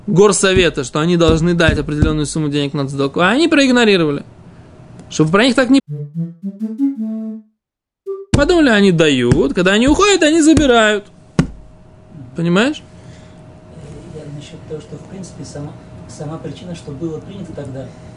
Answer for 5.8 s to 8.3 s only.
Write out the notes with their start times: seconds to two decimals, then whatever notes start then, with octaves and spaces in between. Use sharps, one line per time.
5.88 D3
6.14 E3
6.43 G3
6.60 A3
6.79 C#4
6.97 A3
8.07 G4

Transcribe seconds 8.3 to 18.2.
подумали, они дают. Когда они уходят, они забирают. Понимаешь? Я насчет того, что в принципе сама, сама причина, что было принято тогда,